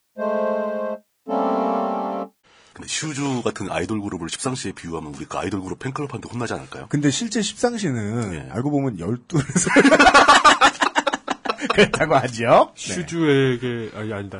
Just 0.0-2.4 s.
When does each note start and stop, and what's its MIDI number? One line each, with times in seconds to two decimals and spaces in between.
0.18 0.94 56
0.18 0.94 57
0.18 0.94 72
1.28 2.22 55
1.28 2.22 57
1.28 2.22 58
1.28 2.22 60
1.28 2.22 61
1.28 2.22 69